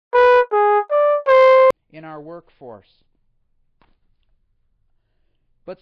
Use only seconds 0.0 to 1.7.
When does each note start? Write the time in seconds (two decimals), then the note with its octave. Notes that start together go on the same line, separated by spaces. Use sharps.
0.14 B4
0.52 G#4
0.90 D5
1.28 C5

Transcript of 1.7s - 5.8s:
in our workforce. But